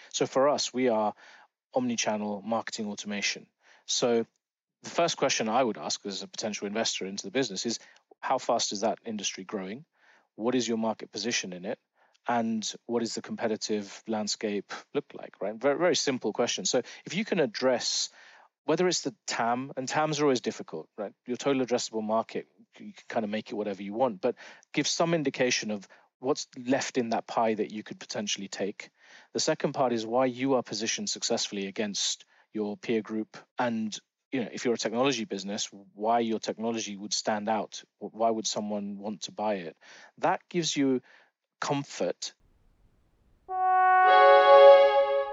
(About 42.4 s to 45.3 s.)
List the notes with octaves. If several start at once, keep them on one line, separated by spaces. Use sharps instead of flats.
F#4
G#4 C#5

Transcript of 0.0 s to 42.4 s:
so for us we are omni-channel marketing automation so the first question I would ask as a potential investor into the business is how fast is that industry growing? What is your market position in it? And what is the competitive landscape look like? Right? Very, very simple question. So if you can address whether it's the TAM, and TAMs are always difficult, right? Your total addressable market, you can kind of make it whatever you want, but give some indication of what's left in that pie that you could potentially take. The second part is why you are positioned successfully against your peer group and you know if you're a technology business why your technology would stand out why would someone want to buy it? That gives you comfort